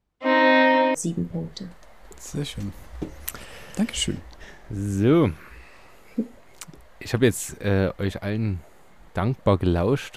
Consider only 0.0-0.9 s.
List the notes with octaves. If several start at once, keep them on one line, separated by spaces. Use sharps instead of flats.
C4 D#4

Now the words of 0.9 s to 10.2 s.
sieben Punkte. Sehr schön. Dankeschön. So. Ich habe jetzt äh, euch allen dankbar gelauscht